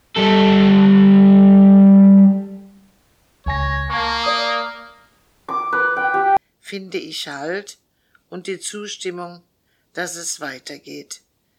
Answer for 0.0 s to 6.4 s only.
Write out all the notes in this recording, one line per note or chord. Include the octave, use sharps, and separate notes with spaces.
G3 A4
C#2 C#5 G#5 A#6
A#3 A5 C#6
D5 D#6
D6
B4
G5
G4